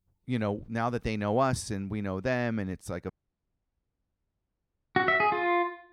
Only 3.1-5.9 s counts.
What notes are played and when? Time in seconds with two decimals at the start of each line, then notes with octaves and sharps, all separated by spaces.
4.96 F#4
5.08 E5
5.20 G#4
5.32 F4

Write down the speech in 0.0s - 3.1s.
you know, now that they know us and we know them, and it's like a